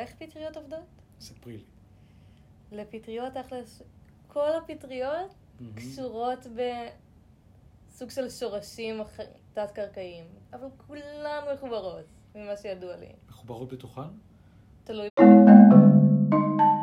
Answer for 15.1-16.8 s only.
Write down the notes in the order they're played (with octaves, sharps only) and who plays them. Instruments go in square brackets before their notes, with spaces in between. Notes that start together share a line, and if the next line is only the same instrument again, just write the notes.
[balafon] G#3 B3 E4 C#5
G#3 A#3 B3 D#5
D3 G3
D#4 D#5
A5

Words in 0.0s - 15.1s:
איך פטריות עובדות? ספרי לי. לפטריות תכלס, כל הפטריות מהמם. קשורות בסוג של שורשים תת-קרקעיים, אבל כולן מחוברות, ממה שידוע לי. מחוברות בתוכן? תלוי